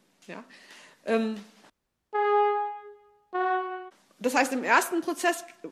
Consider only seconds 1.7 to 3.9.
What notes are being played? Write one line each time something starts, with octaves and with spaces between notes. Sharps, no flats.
G#4
F#4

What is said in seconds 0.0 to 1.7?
Ja? Ähm,